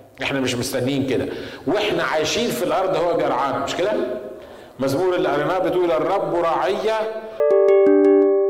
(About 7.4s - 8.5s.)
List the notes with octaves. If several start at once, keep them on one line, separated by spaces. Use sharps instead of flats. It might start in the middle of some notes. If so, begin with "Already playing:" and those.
Already playing: A4 D5
G4
G4
D4
G4
G4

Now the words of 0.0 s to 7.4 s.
إحنا مش مستنيين كده. وإحنا عايشين في الأرض هو بيرعانا مش كده؟ مزمور قريناه بتقول الرب راعية